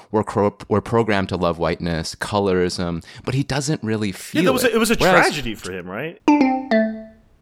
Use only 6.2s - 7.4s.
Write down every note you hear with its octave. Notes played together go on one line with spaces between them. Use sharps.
D4
C4
A3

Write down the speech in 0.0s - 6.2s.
We're cro- we're programmed to love whiteness, colorism, but he doesn't really feel. Yeah, was it. A, it was a Whereas, tragedy for him, right?